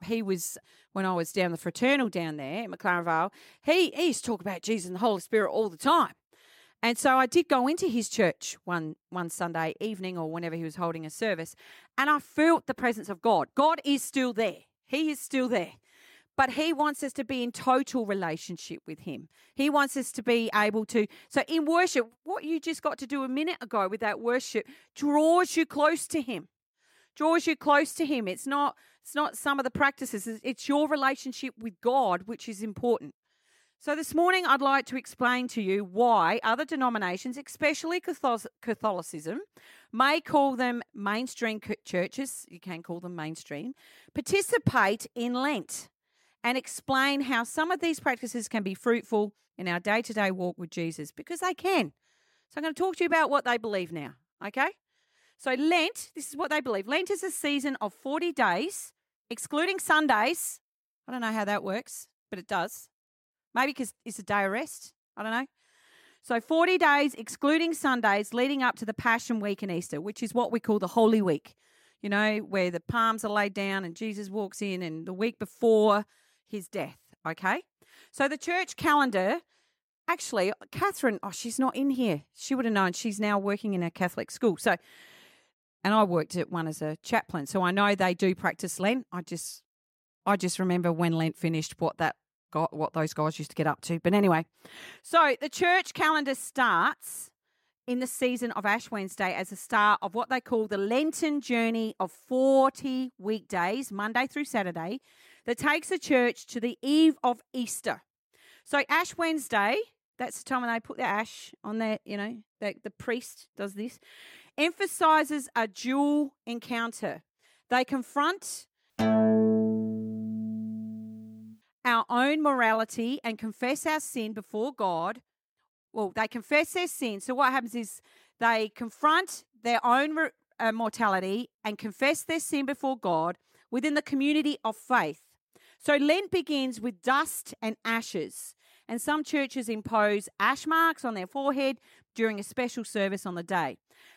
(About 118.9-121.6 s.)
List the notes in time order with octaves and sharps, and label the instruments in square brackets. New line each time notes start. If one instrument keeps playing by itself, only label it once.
[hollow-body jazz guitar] A2 [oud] A3 E4